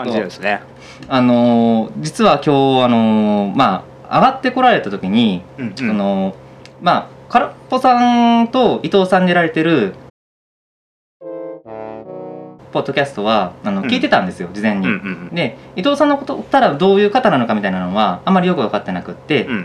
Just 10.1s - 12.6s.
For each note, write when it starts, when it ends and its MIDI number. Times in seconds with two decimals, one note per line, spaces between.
11.21 11.55 51
11.21 11.55 52
11.21 11.55 64
11.21 11.55 69
11.21 11.55 72
11.65 12.00 38
11.65 12.00 45
12.05 12.56 47
12.05 12.56 51
12.05 12.56 54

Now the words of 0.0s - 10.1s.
感じでとすね。あの実は今日あのまあ上がってこられた時にうんうんそのまあ空っぽさんと伊藤さんでやられてる